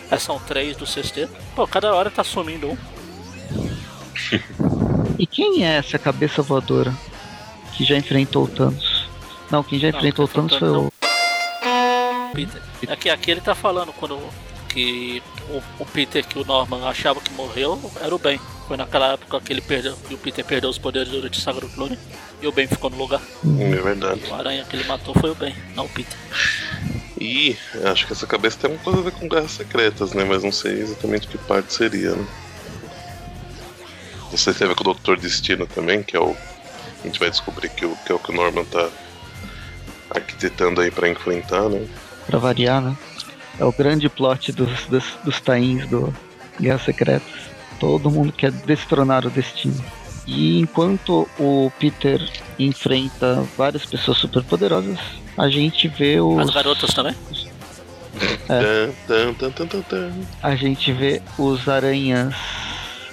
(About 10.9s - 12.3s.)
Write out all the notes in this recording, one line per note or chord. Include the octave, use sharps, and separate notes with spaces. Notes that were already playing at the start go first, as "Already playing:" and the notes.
F5
B3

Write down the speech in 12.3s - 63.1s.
Peter. Aqui, aqui ele tá falando quando que o, o Peter que o Norman achava que morreu era o Ben. Foi naquela época que ele perdeu, que o Peter perdeu os poderes durante a saga do clone e o Ben ficou no lugar. É verdade. O aranha que ele matou foi o Ben, não o Peter. E acho que essa cabeça tem alguma coisa a ver com guerras secretas, né? Mas não sei exatamente que parte seria, né? Não sei se tem a ver com o Doutor Destino também, que é o. A gente vai descobrir que, o, que é o que o Norman tá arquitetando aí pra enfrentar, né? Pra variar, né? É o grande plot dos, dos, dos tains do Guerras Secretas. Todo mundo quer destronar o destino. E enquanto o Peter enfrenta várias pessoas superpoderosas, a gente vê os. As garotas também? É. Tan, tan, tan. A gente vê os aranhas